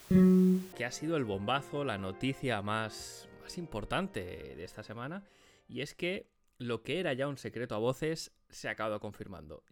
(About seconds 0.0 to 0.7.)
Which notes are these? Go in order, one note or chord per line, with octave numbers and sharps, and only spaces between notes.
F#3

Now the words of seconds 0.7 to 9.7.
que ha sido el bombazo, la noticia más, más importante de esta semana, y es que lo que era ya un secreto a voces se ha acabado confirmando.